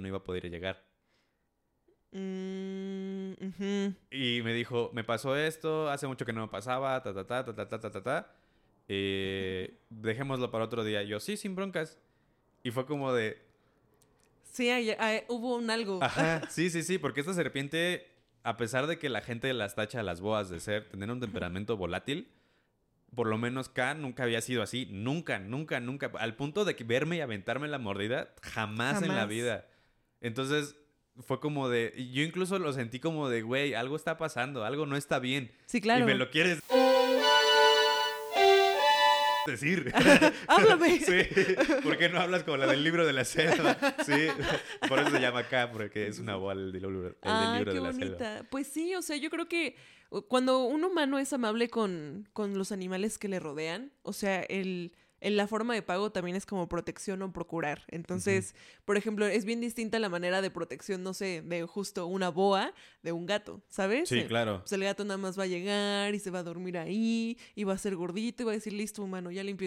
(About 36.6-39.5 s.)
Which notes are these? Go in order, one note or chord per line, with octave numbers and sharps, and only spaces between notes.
C4 B4
A4 D5 B5 F#6
G4 F5
D5 A5 B5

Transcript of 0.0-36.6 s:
no iba a poder llegar. Mm. Y me dijo, me pasó esto, hace mucho que no me pasaba, ta, ta, ta, ta, ta, ta, ta, ta, ta. Eh, dejémoslo para otro día. Yo, sí, sin broncas. Y fue como de, Sí, hay- hay- hubo un algo. ajá, sí, sí, sí, porque esta serpiente, a pesar de que la gente las tacha a las boas de ser, tener un temperamento volátil, por lo menos K nunca había sido así. Nunca, nunca, nunca. Al punto de que verme y aventarme la mordida, jamás, en la vida. Entonces, fue como de. Yo incluso lo sentí como de, güey, algo está pasando, algo no está bien. Sí, claro. Y me lo quieres